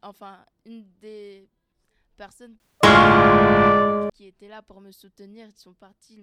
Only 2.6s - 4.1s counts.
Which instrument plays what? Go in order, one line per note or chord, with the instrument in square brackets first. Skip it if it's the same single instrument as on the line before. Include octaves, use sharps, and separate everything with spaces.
[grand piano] G1 A2 F4 [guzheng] G#3 [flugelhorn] D5 [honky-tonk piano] C6 C#6 F6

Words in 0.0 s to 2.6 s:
enfin, une des personnes